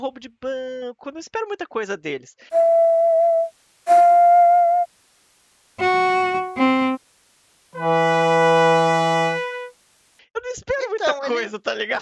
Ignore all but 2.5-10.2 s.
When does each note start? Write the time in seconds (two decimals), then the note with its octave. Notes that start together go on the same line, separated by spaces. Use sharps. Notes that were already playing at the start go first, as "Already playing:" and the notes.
2.53 E5
3.88 F5
5.80 F#4
6.57 C4
7.76 E3 B4